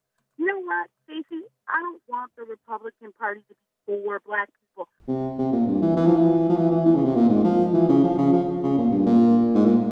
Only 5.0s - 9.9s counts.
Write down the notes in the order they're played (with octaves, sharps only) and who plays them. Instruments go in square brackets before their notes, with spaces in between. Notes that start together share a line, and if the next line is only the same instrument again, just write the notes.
[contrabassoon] C3
C3
A#2
G2
E3
E3
F3
E3
F3
E3
E3
E3
C#3
C3
A#2
G#2
F3
E3
C#3
F3
C#3
F3
C#3
A#2
G2
A#2
G#2
A#2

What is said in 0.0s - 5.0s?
You know what, Stacey? I don't want the Republican Party to be for black people.